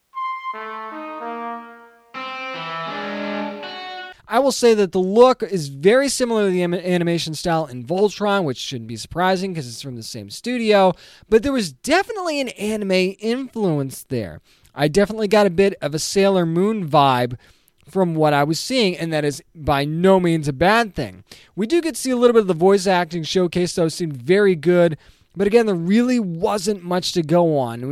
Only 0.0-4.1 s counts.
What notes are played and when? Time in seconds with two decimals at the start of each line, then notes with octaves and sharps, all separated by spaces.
0.15 C6
0.53 A3
0.90 D#4
1.20 A#3
2.15 C4
2.54 E3
2.86 G#3 D4
3.64 F#4